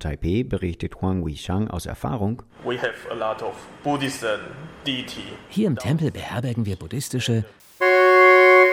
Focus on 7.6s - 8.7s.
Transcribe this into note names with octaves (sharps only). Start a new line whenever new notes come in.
F#4 C#5 C6